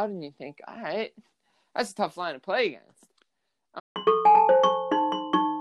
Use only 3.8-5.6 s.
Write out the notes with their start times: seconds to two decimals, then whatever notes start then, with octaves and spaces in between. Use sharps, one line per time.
3.96 C6
4.07 A4 C#6
4.25 G#5
4.35 A5
4.49 C5
4.63 C#6
4.91 D#4 C6
5.12 C6
5.33 D#4 C#6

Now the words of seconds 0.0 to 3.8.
and you think all right, that's a tough line to play against. I